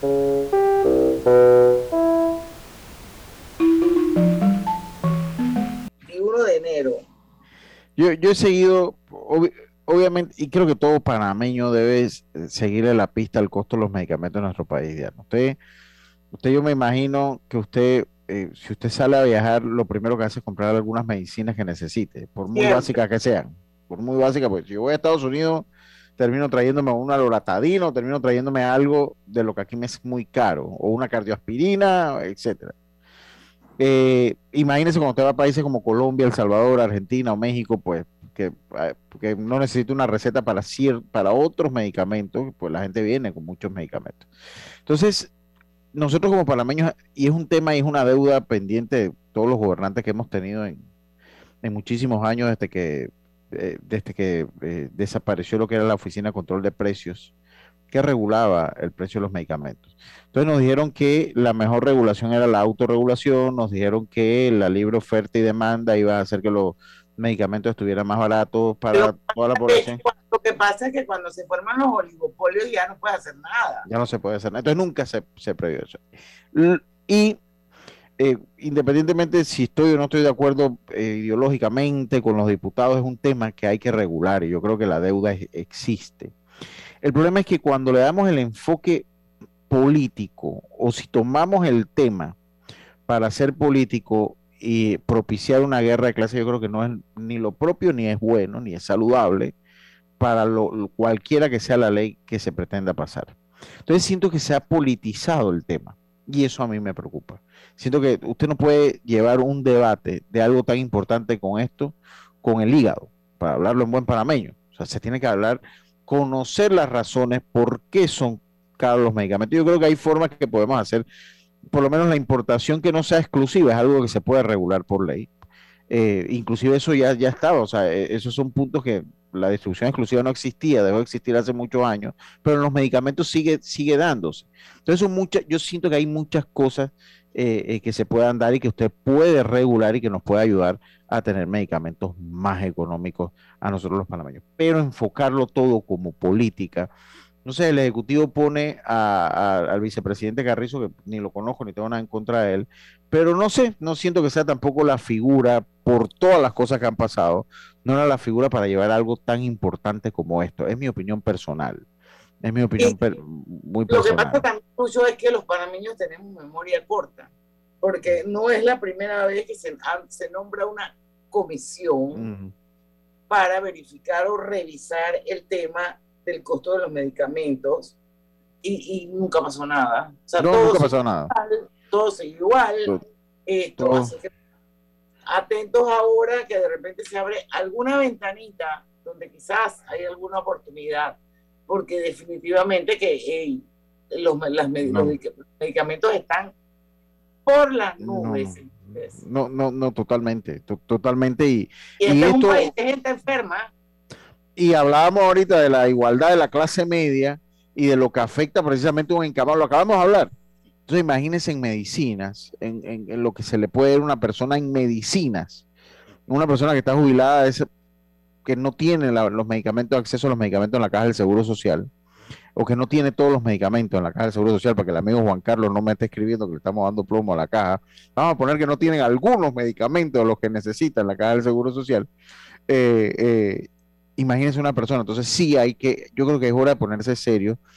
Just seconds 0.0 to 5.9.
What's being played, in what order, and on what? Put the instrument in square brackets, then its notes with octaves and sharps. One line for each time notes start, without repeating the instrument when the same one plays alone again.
[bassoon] C#3
G4
C2
B2
E4
[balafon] E4
F4
D#4
F3
G3
A5
E3
B3
G#3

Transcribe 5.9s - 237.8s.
21 de enero. Yo, yo he seguido, obviamente, y creo que todo panameño debe seguirle la pista al costo de los medicamentos en nuestro país, Diana. Usted, usted yo me imagino que usted, eh, si usted sale a viajar, lo primero que hace es comprar algunas medicinas que necesite, por muy Siempre. básicas que sean. Por muy básicas, pues si yo voy a Estados Unidos, termino trayéndome una loratadina o termino trayéndome algo de lo que aquí me es muy caro, o una cardioaspirina, etcétera. Eh, imagínese cuando usted va a países como Colombia, El Salvador, Argentina o México, pues que, eh, no necesita una receta para, para otros medicamentos, pues la gente viene con muchos medicamentos. Entonces, nosotros como panameños, y es un tema y es una deuda pendiente de todos los gobernantes que hemos tenido en, en muchísimos años desde que, eh, desde que eh, desapareció lo que era la Oficina de Control de Precios, que regulaba el precio de los medicamentos. Entonces nos dijeron que la mejor regulación era la autorregulación, nos dijeron que la libre oferta y demanda iba a hacer que los medicamentos estuvieran más baratos para toda la población. Lo que pasa es que cuando se forman los oligopolios ya no puedes hacer nada. ya no se puede hacer nada. Entonces nunca se, se previó eso. Y eh, independientemente si estoy o no estoy de acuerdo eh, ideológicamente con los diputados, es un tema que hay que regular y yo creo que la deuda es- existe. El problema es que cuando le damos el enfoque político o si tomamos el tema para ser político y propiciar una guerra de clase, yo creo que no es ni lo propio, ni es bueno, ni es saludable para lo, cualquiera que sea la ley que se pretenda pasar. Entonces siento que se ha politizado el tema y eso a mí me preocupa. Siento que usted no puede llevar un debate de algo tan importante con esto con el hígado, para hablarlo en buen panameño. O sea, se tiene que hablar, conocer las razones por qué son caros los medicamentos. Yo creo que hay formas que podemos hacer, por lo menos la importación que no sea exclusiva, es algo que se puede regular por ley. Eh, inclusive eso ya, ya estaba, o sea, eh, esos son puntos que la distribución exclusiva no existía, dejó de existir hace muchos años, pero en los medicamentos sigue, sigue dándose. Entonces, son muchas, yo siento que hay muchas cosas eh, eh, que se puedan dar y que usted puede regular y que nos puede ayudar a tener medicamentos más económicos a nosotros los panameños. Pero enfocarlo todo como política Entonces el Ejecutivo pone al vicepresidente Carrizo, que ni lo conozco ni tengo nada en contra de él, pero no sé, no siento que sea tampoco la figura por todas las cosas que han pasado, no era la figura para llevar algo tan importante como esto. Es mi opinión personal. Es mi opinión muy personal. Lo que pasa también mucho es que los panameños tenemos memoria corta, porque no es la primera vez que se, se nombra una comisión para verificar o revisar el tema del costo de los medicamentos y, nunca pasó nada. no, nunca pasó nada. todo sigue igual. Esto, atentos ahora que de repente se abre alguna ventanita donde quizás hay alguna oportunidad, porque definitivamente que los, medicamentos están por las nubes. No, no, no, totalmente, totalmente. Y, y, este es un país de gente enferma. Y hablábamos ahorita de la igualdad de la clase media y de lo que afecta precisamente un encamado. Lo acabamos de hablar. Entonces imagínense en medicinas, en, lo que se le puede dar una persona en medicinas. Una persona que está jubilada, que no tiene los medicamentos, acceso a los medicamentos en la caja del Seguro Social, o que no tiene todos los medicamentos en la caja del Seguro Social, para que el amigo Juan Carlos no me esté escribiendo que le estamos dando plomo a la caja. Vamos a poner que no tienen algunos medicamentos, los que necesitan en la caja del Seguro Social. Eh, eh, imagínense una persona, entonces sí hay que, yo creo que es hora de ponerse serio,